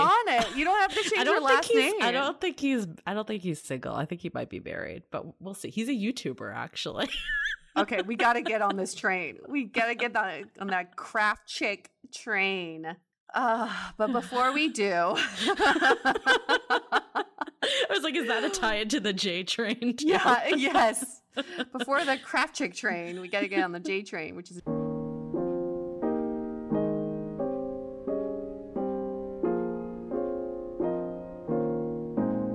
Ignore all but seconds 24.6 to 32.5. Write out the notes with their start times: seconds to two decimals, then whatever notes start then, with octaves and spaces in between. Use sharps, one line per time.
24.66 D#3 A#3 C#4
25.34 F3 C4 F4
26.02 A#3 D#4 G4 A#4 D#5
26.70 D#3 G#3 D#4 G#4 D#5
27.39 C4 G4 C#5
28.07 G3 C#4 G#4 D#5
28.76 G3 C4 G4
29.43 F3 A#3 F4 G#4
30.11 C4 F4 G#4 C#5
30.80 F3 C4 F4 A#4 D#5
31.48 D#3 A#3 C#4 F4 C5
32.17 A#2 G#3 C4 D#4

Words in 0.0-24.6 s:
on it. You don't have to change your last name. I don't think he's I don't think he's single. I think he might be married, but we'll see. He's a YouTuber actually. Okay, we got to get on this train. We got to get on, on that Krafchick train. Uh, but before we do, I was like, is that a tie into the J train? too? yeah, yes. Before the Krafchick train, we got to get on the J train, which is a